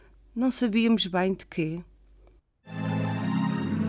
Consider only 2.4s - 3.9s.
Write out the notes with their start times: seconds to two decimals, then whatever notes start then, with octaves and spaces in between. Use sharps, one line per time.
2.62 A2 E3 G#3 C4 A5
3.08 C#3 F3 G#3 C4 A#5
3.54 G2 E3 A3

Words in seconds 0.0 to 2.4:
Não sabíamos bem de quê.